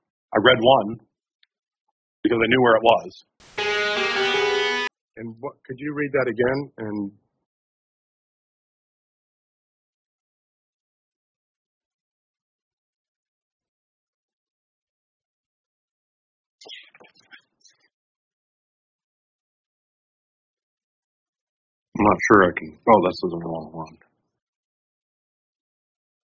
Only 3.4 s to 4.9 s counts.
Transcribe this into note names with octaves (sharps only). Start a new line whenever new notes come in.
G#3 G#4
A#3 G4
B3 G4
G#4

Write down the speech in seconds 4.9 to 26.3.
And what, could you read that again? And I'm not sure I can. Oh, this is the wrong one.